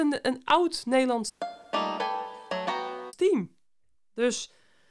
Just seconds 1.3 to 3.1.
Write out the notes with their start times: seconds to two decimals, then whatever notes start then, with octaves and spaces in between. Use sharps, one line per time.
1.42 F5
1.73 G3 A3 A#3 D#4 F4
2.00 A4 B4 G5 G#5
2.51 F#3 A3
2.67 B3 F#4 G5 A#5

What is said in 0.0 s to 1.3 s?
een, een oud Nederlands